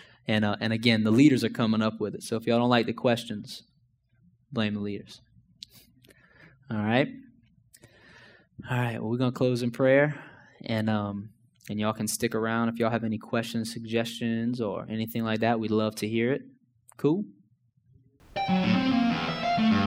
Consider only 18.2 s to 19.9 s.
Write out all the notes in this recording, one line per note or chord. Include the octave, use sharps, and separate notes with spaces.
G5
F#3
A2
C4
A#3
E2
E5
F5
A3
G2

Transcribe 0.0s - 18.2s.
And uh, and again, the leaders are coming up with it. So if y'all don't like the questions, blame the leaders. All right. All right. Well, we're gonna close in prayer, and um, and y'all can stick around if y'all have any questions, suggestions, or anything like that. We'd love to hear it. Cool.